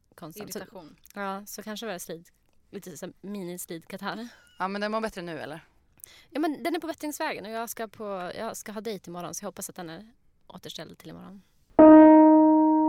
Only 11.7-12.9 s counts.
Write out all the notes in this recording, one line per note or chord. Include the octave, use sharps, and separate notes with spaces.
D#4